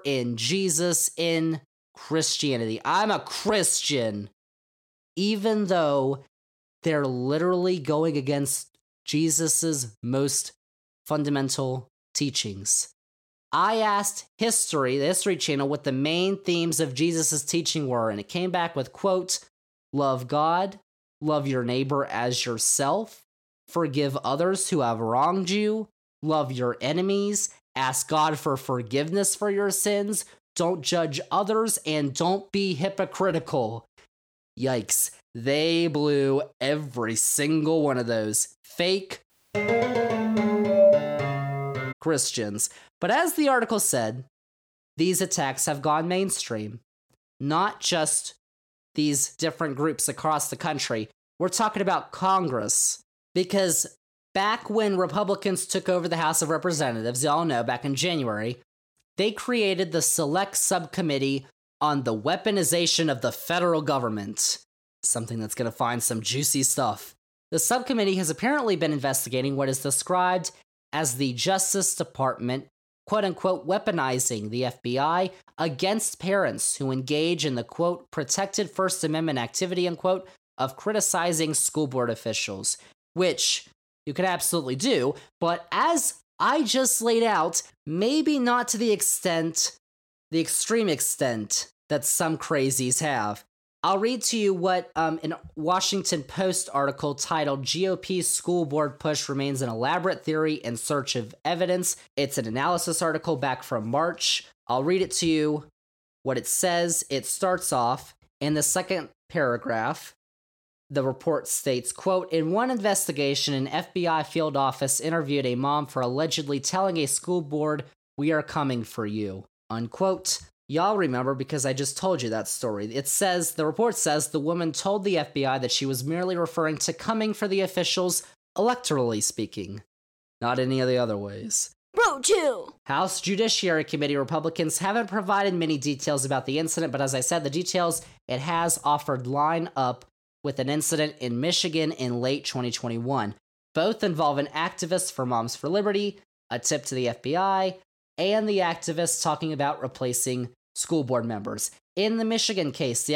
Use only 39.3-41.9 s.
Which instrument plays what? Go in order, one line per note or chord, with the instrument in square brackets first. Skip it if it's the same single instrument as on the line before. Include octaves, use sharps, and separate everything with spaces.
[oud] G#3
A#3
B3
A#3
A3
G#3
G3
D3
C#3
C3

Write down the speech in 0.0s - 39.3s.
in Jesus, in Christianity. I'm a Christian. Even though they're literally going against Jesus' most fundamental teachings. I asked History, the History Channel, what the main themes of Jesus' teaching were, and it came back with, quote, love God, love your neighbor as yourself, forgive others who have wronged you, love your enemies, ask God for forgiveness for your sins, don't judge others, and don't be hypocritical. Yikes. They blew every single one of those fake